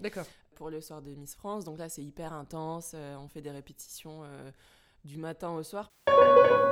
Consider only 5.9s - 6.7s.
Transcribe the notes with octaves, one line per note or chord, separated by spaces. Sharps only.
C#5
B4
C#5
B4
C#5
B4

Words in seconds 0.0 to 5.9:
D'accord. Pour le soir de Miss France. Donc là, c'est hyper intense. Euh, on fait des répétitions euh, du matin au soir.